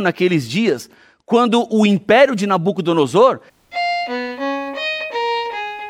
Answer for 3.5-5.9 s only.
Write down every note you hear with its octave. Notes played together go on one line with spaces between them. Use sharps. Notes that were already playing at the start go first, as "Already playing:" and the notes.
F5
B3
C#4
D#5
A#4
G#4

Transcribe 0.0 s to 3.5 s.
naqueles dias, quando o império de Nabucodonosor